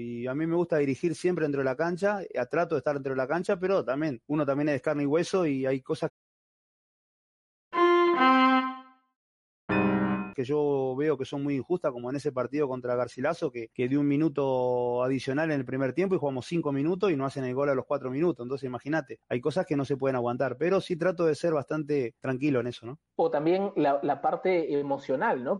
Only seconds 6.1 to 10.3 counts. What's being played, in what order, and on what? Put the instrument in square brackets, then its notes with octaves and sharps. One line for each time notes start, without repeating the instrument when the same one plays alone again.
[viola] F4
C4
[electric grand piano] C2 G#2 G3 A6 D#7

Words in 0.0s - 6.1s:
Y a mí me gusta dirigir siempre dentro de la cancha, eh, trato de estar dentro de la cancha, pero también, uno también es carne y hueso y hay cosas